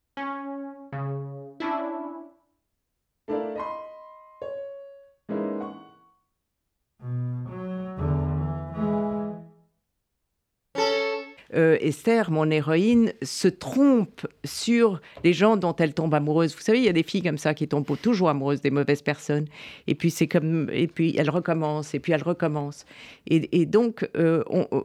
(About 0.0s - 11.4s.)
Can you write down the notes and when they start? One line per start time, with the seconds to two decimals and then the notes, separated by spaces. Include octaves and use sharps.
0.17 C#4
0.92 C#3
1.60 C#4 D4 E4
3.28 A3 D4 E4 A#4 D5 F5
3.56 D#5 B5 C6
4.42 C#5
5.29 E3 G#3 A#3 C#4 D#4 E4
5.60 F#5 C#6
7.01 B2
7.49 F#3
7.98 E2 D3
8.38 E3
8.73 E3 G#3
10.75 C#4 A4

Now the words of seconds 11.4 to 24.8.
euh, Esther, mon héroïne, se trompe sur les gens dont elle tombe amoureuse. Vous savez, il y a des filles comme ça qui tombent toujours amoureuses des mauvaises personnes. Et puis c'est comme. Et puis elle recommence, et puis elle recommence. Et, et donc, on,